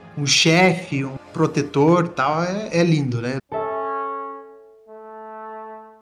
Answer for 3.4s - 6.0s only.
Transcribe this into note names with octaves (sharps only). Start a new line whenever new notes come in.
C#4 A4 E5
A3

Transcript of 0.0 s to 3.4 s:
um chefe, um protetor tal, é, é lindo, né?